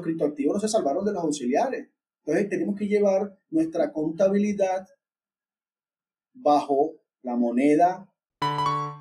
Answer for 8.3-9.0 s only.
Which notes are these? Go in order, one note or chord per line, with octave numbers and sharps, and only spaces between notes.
D3 B5
B5
D3 C#6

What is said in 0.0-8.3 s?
criptoactivos no se salvaron de los auxiliares. Entonces tenemos que llevar nuestra contabilidad bajo la moneda